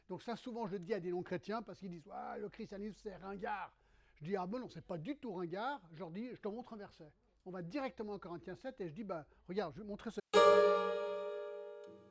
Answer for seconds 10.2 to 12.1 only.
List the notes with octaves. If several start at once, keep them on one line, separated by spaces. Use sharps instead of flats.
G#4 A#4 D5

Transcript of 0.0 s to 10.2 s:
Donc ça, souvent, je le dis à des non-chrétiens parce qu'ils disent ah, le christianisme, c'est ringard. Je dis Ah ben non, c'est pas du tout ringard. Je leur dis Je te montre un verset. On va directement en Corinthiens 7 et je dis bah, Regarde, je vais montrer ce